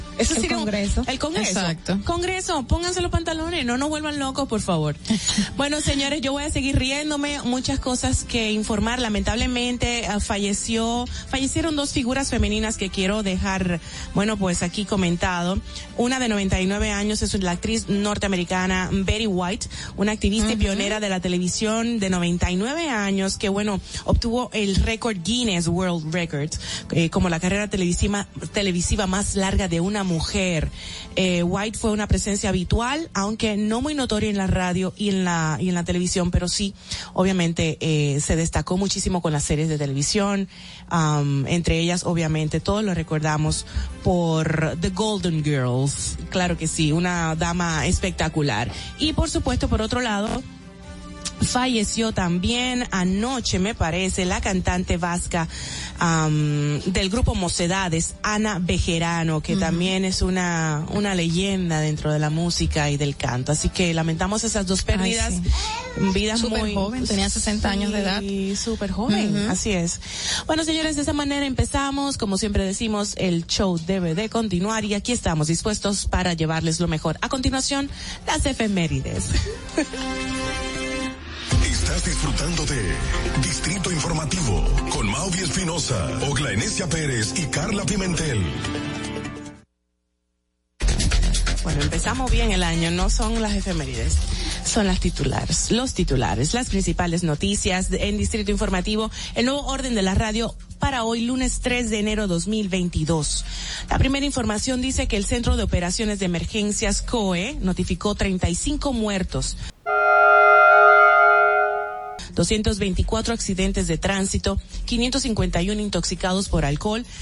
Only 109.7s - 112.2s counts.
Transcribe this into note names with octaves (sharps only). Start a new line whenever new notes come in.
G#4 D#5 F5 F#5